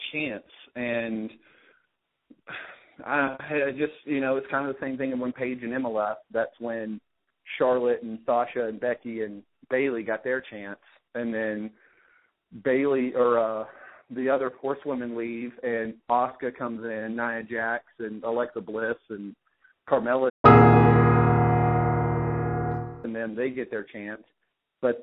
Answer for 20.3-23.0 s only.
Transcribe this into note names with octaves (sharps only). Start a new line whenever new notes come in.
D#1 C2 A#3 G#4 D#6 E6